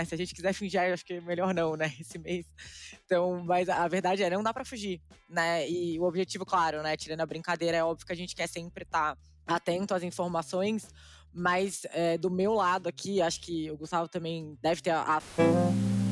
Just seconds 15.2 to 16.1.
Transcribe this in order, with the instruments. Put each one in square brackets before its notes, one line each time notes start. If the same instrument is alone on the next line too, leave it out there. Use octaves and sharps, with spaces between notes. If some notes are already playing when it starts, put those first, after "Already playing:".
[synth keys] A2 G3 C4 [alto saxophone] E3
[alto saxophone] F3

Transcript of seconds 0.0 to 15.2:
Se a gente quiser fingir, acho que é melhor não, né? Esse mês. Então, mas a verdade é, não dá para fugir, né? E o objetivo, claro, né? Tirando a brincadeira, é óbvio que a gente quer sempre estar tá atento às informações, mas é, do meu lado aqui, acho que o Gustavo também deve ter a, a,